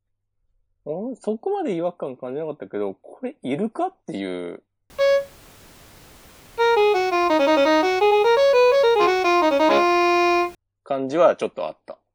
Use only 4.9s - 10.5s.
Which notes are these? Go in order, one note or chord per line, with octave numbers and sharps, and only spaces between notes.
C#5
A#4
G#4
F#4
F4
D#4
C#4
D#4
C#4
D#4
F#4
G#4
G#4
A#4
C#5
B4
C#5
A#4
G#4
F4
F#4
F4
D#4
C#4
D#4
G#3 C#4 F4